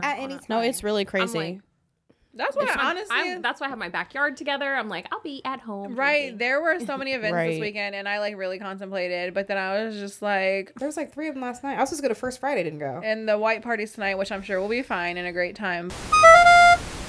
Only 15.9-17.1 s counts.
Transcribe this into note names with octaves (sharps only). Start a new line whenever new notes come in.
D#6
E5
F5
F5